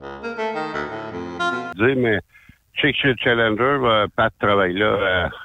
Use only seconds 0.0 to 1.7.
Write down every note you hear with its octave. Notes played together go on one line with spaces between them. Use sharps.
C#2
A#3
A3
D#3
D2
A2
F2
F4
B2